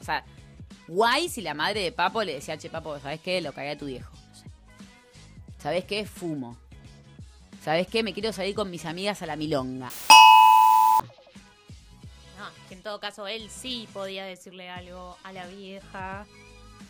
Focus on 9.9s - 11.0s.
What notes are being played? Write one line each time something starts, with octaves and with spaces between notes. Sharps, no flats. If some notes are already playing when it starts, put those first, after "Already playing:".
A5 B5